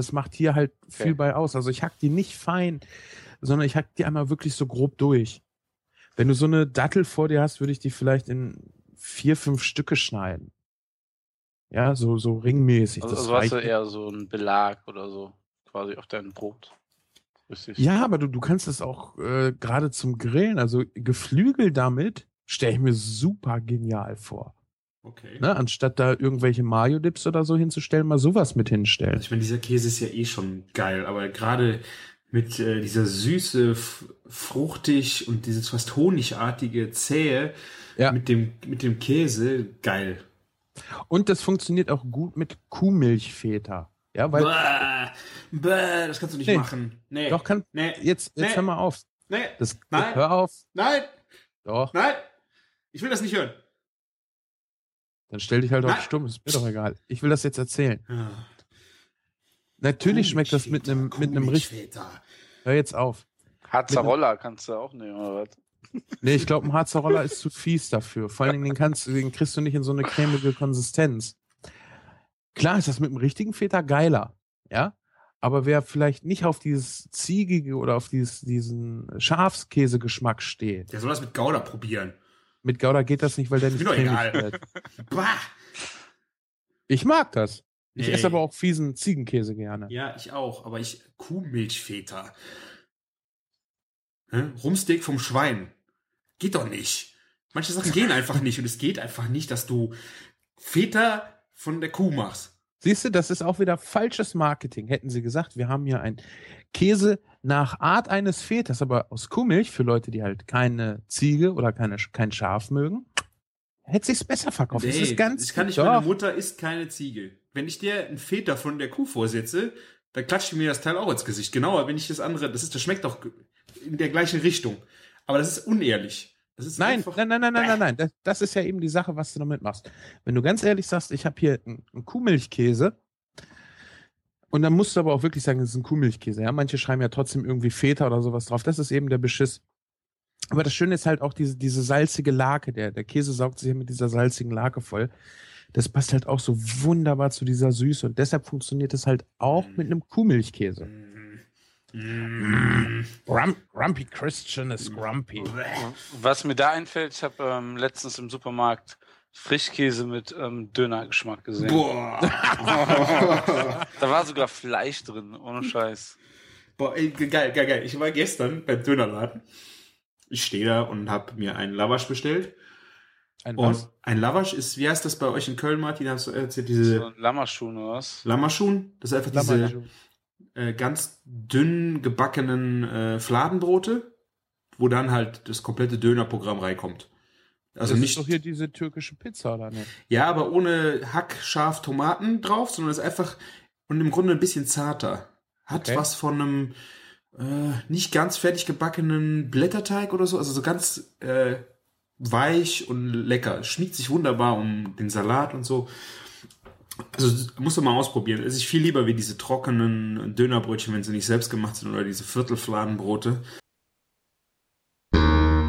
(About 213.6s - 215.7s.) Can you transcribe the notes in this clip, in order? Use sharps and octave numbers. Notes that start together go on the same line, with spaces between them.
D#2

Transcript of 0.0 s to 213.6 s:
Das macht hier halt Okay. viel bei aus. Also ich hack die nicht fein, sondern ich hack die einmal wirklich so grob durch. Wenn du so eine Dattel vor dir hast, würde ich die vielleicht in vier, fünf Stücke schneiden. Ja, so, so ringmäßig. also, das also hast du eher so einen Belag oder so quasi auf deinem Brot. Richtig. Ja, aber du, du kannst es auch äh, gerade zum Grillen, also Geflügel damit, stelle ich mir super genial vor. Okay. Ne? Anstatt da irgendwelche Mayo-Dips oder so hinzustellen, mal sowas mit hinstellen. Also ich meine, dieser Käse ist ja eh schon geil, aber gerade mit äh, dieser Süße, fruchtig und dieses fast honigartige, zähe Ja. mit dem mit dem Käse, geil. Und das funktioniert auch gut mit Kuhmilchfeta. Ja, weil Bäh, bäh, das kannst du nicht Nee. machen. Nee. doch kann Nee. jetzt jetzt Nee. hör mal auf. Nee. Das Nein. hör auf. Nein. Doch, Nein. Ich will das nicht hören. dann stell dich halt Nein. auf stumm, ist mir doch egal. Ich will das jetzt erzählen. Ah, Natürlich schmeckt das mit einem mit einem richtig. Hör jetzt auf. Harzer Roller kannst du auch nehmen, oder was? Nee, ich glaube, ein Harzer Roller ist zu fies dafür. Vor allen Dingen, den kannst du, den kriegst du nicht in so eine cremige Konsistenz. Klar ist das mit dem richtigen Feta geiler, ja. Aber wer vielleicht nicht auf dieses ziegige oder auf dieses, diesen Schafskäsegeschmack steht, Der soll das mit Gouda probieren. mit Gouda geht das nicht, weil der nicht cremig egal. wird. Bah. Ich mag das. Ich Nee. esse aber auch fiesen Ziegenkäse gerne. Ja, ich auch, aber ich Kuhmilchfeta. Hä? Rumsteak vom Schwein. Geht doch nicht. Manche Sachen gehen einfach nicht und es geht einfach nicht, dass du Feta von der Kuh machst. Siehst du, das ist auch wieder falsches Marketing. Hätten sie gesagt, wir haben hier ein Käse nach Art eines Fetas, aber aus Kuhmilch für Leute, die halt keine Ziege oder keine, kein Schaf mögen, hätte sich's besser verkauft. das ist ganz ich kann nicht, doch. meine Mutter isst keine Ziege. Wenn ich dir ein Feta von der Kuh vorsetze, dann klatscht mir das Teil auch ins Gesicht. Genauer, wenn ich das andere, das ist, das schmeckt doch in der gleichen Richtung. Aber das ist unehrlich. Nein, einfach- nein, nein, nein, nein, nein, nein. Das, ist ja eben die Sache, was du damit machst. Wenn du ganz ehrlich sagst, ich habe hier einen, Kuhmilchkäse und dann musst du aber auch wirklich sagen, das ist ein Kuhmilchkäse. Ja, manche schreiben ja trotzdem irgendwie Feta oder sowas drauf. Das ist eben der Beschiss. Aber das Schöne ist halt auch diese, diese salzige Lake. Der, der Käse saugt sich ja mit dieser salzigen Lake voll. Das passt halt auch so wunderbar zu dieser Süße und deshalb funktioniert es halt auch mit einem Kuhmilchkäse. Mm. Grump, grumpy Christian ist grumpy. Was mir da einfällt, ich habe ähm, letztens im Supermarkt Frischkäse mit ähm, Dönergeschmack gesehen. Boah. Da war sogar Fleisch drin, ohne Scheiß. Boah, ey, geil, geil, geil. Ich war gestern beim Dönerladen. Ich stehe da und habe mir einen Lavasch bestellt. Ein Und was? ein Lavasch ist, wie heißt das bei euch in Köln, Martin? Hast du erzählt, So diese ein Lammerschuhen oder was? Lammerschun? Das ist einfach diese. Äh, ganz dünn gebackenen äh, Fladenbrote, wo dann halt das komplette Dönerprogramm reinkommt. Also das nicht, ist doch hier diese türkische Pizza, oder nicht? ja, aber ohne Hack, Schaf, Tomaten drauf, sondern ist einfach und im Grunde ein bisschen zarter. Hat Okay. was von einem äh, nicht ganz fertig gebackenen Blätterteig oder so, also so ganz äh, weich und lecker. Schmiegt sich wunderbar um den Salat und so. Also musst du mal ausprobieren. Es ist viel lieber wie diese trockenen Dönerbrötchen, wenn sie nicht selbst gemacht sind oder diese Viertelfladenbrote.